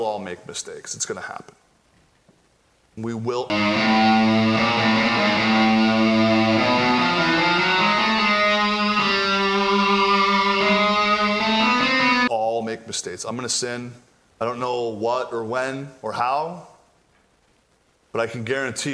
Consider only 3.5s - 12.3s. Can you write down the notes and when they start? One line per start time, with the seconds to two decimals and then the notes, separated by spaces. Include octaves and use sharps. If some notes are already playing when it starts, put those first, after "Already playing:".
Already playing: G#2
3.76 A2
4.57 A#2
4.77 A2
4.97 A#2
5.18 G#2
5.37 A2
6.58 B2
6.78 B2
6.98 F3
7.19 E3
7.38 F3
7.59 F#3
7.78 G#3
7.99 A3
8.19 G#3
8.99 G3
10.60 G#3
11.40 A3
11.60 B3
11.81 C4
12.00 B3